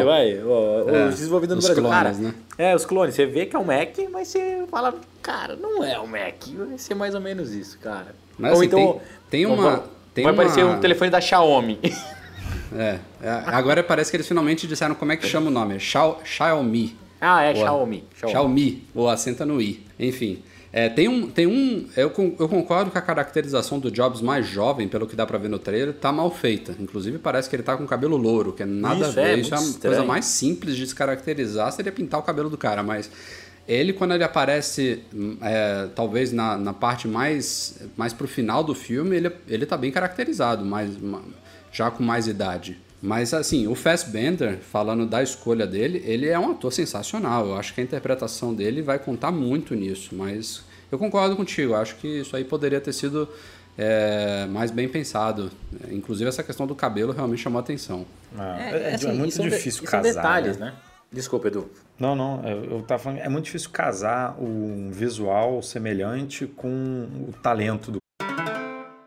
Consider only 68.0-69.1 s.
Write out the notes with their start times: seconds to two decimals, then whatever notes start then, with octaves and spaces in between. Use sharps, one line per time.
68.20 G3
68.29 C#4
68.37 E3
68.46 A3
68.55 C4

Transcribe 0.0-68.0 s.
vai. Os é, desenvolvidos no Brasil. Clones, cara, né? É, os clones. Você vê que é o Mac, mas você fala, cara, não é o Mac. Vai ser mais ou menos isso, cara. Mas, ou assim, então. Tem, tem uma. Vai, tem vai uma... aparecer um telefone da Xiaomi. É, é, agora parece que eles finalmente disseram como é que chama o nome. É Xiaomi. Ah, é Xiaomi. Xiaomi. Ou assenta no i. Enfim. É, tem um. Tem um eu, eu concordo que a caracterização do Jobs mais jovem, pelo que dá pra ver no trailer, tá mal feita. Inclusive, parece que ele tá com cabelo louro, que é nada isso, a ver. É, isso é a coisa mais simples de se caracterizar seria pintar o cabelo do cara, mas. Ele, quando ele aparece, é, talvez na, na parte mais, mais pro final do filme, ele, ele tá bem caracterizado, mas já com mais idade. Mas assim, o Fassbender, falando da escolha dele, ele é um ator sensacional. Eu acho que a interpretação dele vai contar muito nisso, mas eu concordo contigo. Eu acho que isso aí poderia ter sido é, mais bem pensado. Inclusive essa questão do cabelo realmente chamou a atenção. Ah, é, é, assim, é, muito difícil de, casar. São detalhes, né? né? Desculpa, Edu. Não, não, eu, eu tava falando, é muito difícil casar um visual semelhante com o talento do